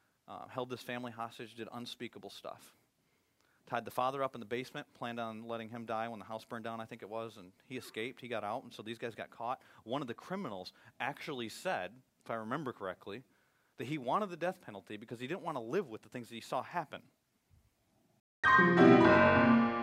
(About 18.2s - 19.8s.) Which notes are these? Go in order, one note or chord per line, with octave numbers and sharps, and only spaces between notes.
C6 C#6 D#6 G6 A#6
F3
B2 G3 E4 F#4
F#1 B5
A#2